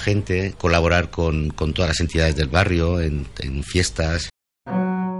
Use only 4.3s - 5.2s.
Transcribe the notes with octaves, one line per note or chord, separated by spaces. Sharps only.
F#3